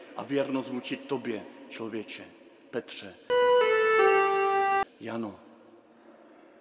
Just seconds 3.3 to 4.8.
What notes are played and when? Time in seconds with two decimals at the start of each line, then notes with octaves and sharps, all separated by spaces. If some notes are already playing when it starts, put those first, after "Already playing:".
Already playing: B4
3.61 A4
3.98 G4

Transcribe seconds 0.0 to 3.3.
a věrnost vůči tobě, člověče, Petře,